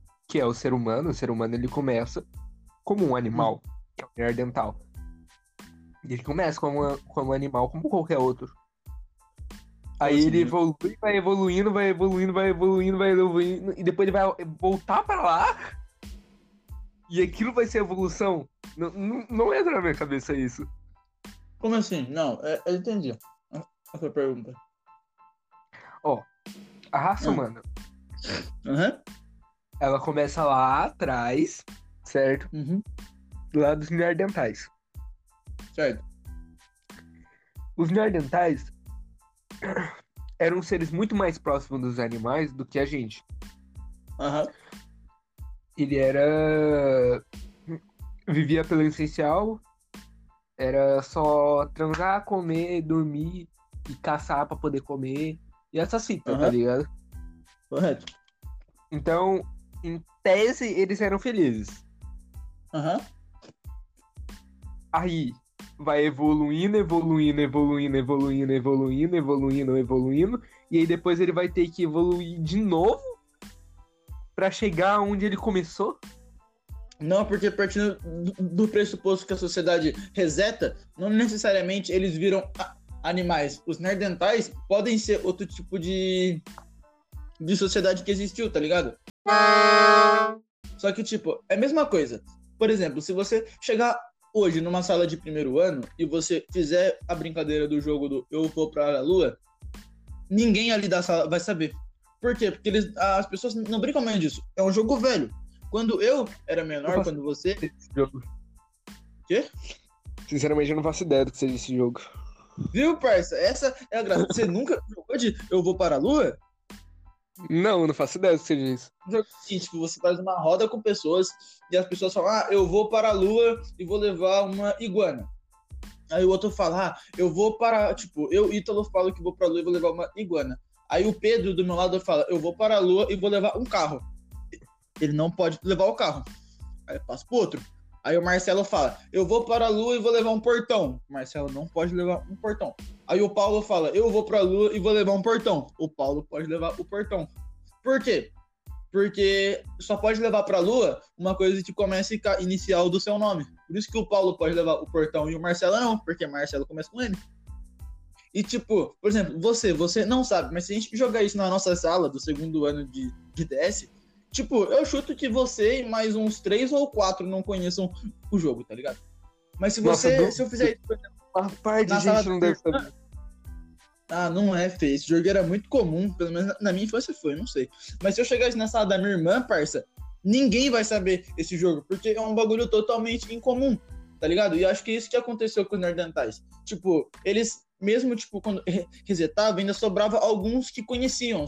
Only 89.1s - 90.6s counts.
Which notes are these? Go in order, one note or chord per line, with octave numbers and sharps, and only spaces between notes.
G#3 A3 G#4